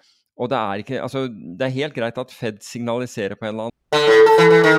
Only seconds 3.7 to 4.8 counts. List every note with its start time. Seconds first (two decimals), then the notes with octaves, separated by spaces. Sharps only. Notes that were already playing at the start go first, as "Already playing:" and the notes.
3.93 D3
4.07 A2
4.26 A4
4.38 E3
4.50 E3
4.64 D#3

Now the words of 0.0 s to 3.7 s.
Og det er, ikke, altså, det er helt greit at Fed signaliserer på en eller